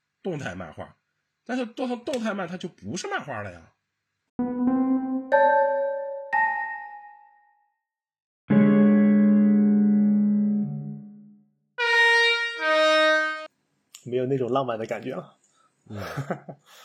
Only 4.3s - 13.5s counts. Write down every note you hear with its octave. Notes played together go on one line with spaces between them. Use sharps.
B3
C4
C#5 D5 A5 G6
G#5 A5 A#6
D3 G#3 G4 G#4 C#5
A#4
D#4